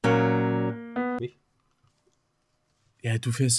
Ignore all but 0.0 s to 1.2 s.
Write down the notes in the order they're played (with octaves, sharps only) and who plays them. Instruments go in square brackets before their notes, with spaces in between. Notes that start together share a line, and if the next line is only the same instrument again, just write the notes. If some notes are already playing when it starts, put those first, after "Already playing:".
[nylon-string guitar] A#2 F#3 C#4 [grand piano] A#3
[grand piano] B3